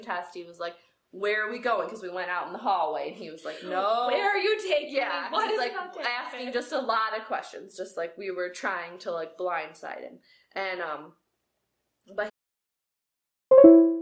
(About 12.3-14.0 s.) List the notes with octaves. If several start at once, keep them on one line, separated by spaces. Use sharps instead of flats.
C5
C#5
E4